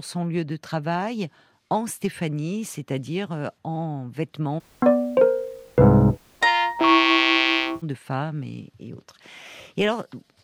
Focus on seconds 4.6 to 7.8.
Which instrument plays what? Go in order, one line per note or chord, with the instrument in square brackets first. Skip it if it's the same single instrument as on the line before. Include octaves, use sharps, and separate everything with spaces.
[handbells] B3 D5
A#4 C5
[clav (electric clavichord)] C2 G#2 [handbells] B4
[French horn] F4 [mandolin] A#5
[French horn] C3 [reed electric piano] E4 C#6